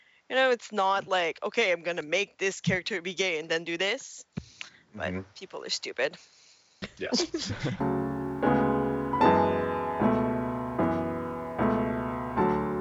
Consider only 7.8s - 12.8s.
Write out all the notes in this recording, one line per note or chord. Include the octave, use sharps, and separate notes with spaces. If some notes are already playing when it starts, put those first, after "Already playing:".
Already playing: D2 C#3 F#3 A5
D2 C#3 G#3 B3
B5
F#2 E3 G#3 B3 A5
C#2 B2 A3
F#2 E3 B3
C#2 B2 A3
D2 D3 F#3 A5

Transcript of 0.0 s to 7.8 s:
You know, it's not like okay, I'm gonna make this character be gay and then do this. But Mhm. people are stupid. Yes.